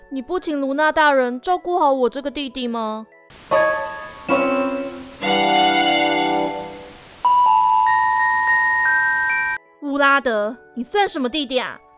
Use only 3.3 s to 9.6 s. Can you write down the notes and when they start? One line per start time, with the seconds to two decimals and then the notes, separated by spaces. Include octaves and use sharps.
3.51 C#5 D#5 A5 B5 C#6 D#6 G#6
4.29 C4 C#4 F4 B4 C#5 E7
5.22 E3 G3 D4 F5 F#5
7.25 B5
7.46 A5
7.87 A#6
8.20 A#6
8.47 A#6
8.85 G6
9.30 D7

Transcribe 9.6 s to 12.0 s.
乌拉德，你算什么弟弟啊？